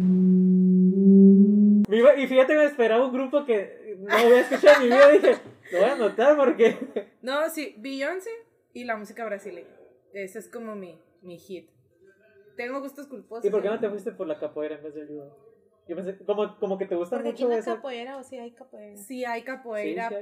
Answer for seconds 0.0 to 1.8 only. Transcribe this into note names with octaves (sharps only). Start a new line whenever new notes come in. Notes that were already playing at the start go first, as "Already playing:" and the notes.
Already playing: F#3
G3
G#3